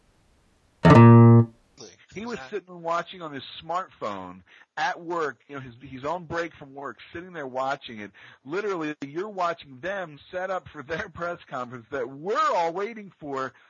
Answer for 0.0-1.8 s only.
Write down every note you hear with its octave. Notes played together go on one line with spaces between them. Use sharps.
E2
D3
A#2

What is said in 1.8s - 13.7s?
waiting. He was Exactly. sitting and watching on his smartphone at work. You know, his, he's on break from work, sitting there watching it. Literally, you're watching them set up for their press conference that we're all waiting for.